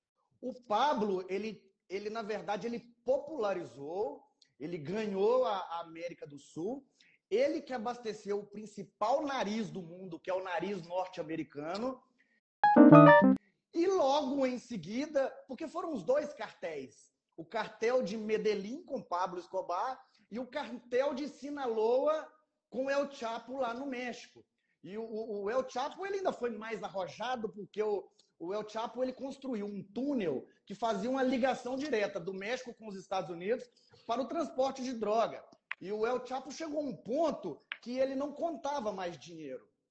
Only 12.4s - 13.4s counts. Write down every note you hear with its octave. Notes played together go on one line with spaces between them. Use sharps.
G#5
A#3 C4 D4 D#4
D#3 D4 E5 D#6
D5 A#5 A6
G3 C4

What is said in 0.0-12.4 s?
O Pablo, ele, ele na verdade, ele popularizou, ele ganhou a América do Sul, ele que abasteceu o principal nariz do mundo, que é o nariz norte-americano,